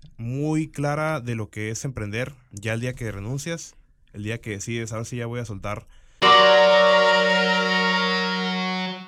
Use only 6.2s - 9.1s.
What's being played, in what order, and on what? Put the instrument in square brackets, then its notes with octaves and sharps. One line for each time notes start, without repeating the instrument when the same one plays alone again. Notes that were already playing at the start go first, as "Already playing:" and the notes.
[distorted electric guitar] F#3 [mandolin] F#4 D5 C6 [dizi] A#4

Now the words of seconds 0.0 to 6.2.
muy clara de lo que es emprender ya el día que renuncias, el día que decides, ahora sí ya voy a soltar